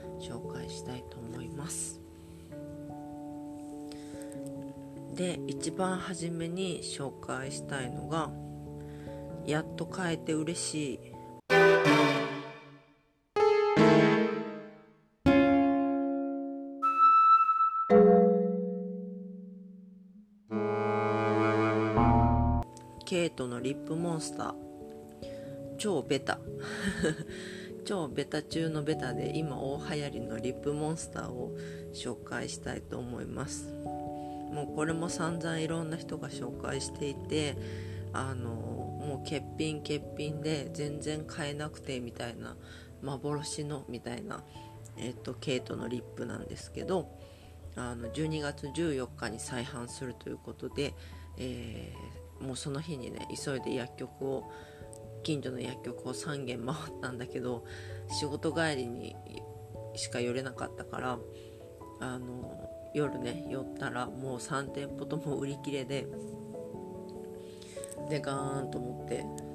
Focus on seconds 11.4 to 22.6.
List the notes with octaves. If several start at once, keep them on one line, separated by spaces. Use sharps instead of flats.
E2 B3 G4
C#3 A3
G#4 A4
D#3 G#3 A3 E4 A4
C#4 F4
E6
F#3 G#3 G#4 B4 F5
A2 G#3
D#1 A#2 B3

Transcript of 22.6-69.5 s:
ケイトのリップモンスター。超ベタ。超ベタ中のベタで今大流行りのリップモンスターを紹介したいと思います。もうこれも散々いろんな人が紹介していてあのもう欠品欠品で全然買えなくてみたいな幻のみたいな、えっと、ケイトのリップなんですけど あの12月14日に再販するということで、えー、もうその日にね急いで薬局を 近所の薬局を3軒回ったんだけど 仕事帰りにしか寄れなかったから あの夜ね寄ったらもう3店舗とも売り切れで でガーンと思って